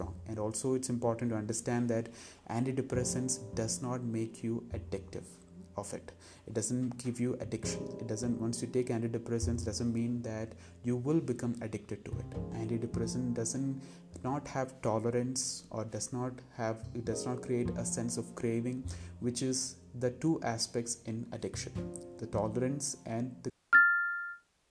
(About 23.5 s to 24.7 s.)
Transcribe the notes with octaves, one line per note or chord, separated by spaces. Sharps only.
F6 A6